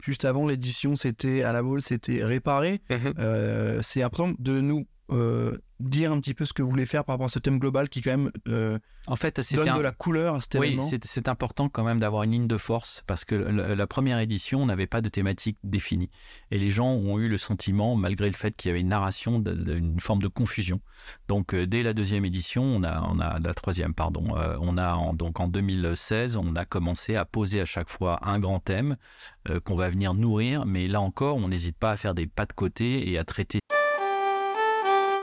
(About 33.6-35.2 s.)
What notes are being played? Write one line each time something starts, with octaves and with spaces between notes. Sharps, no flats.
D5
G4
A4
G4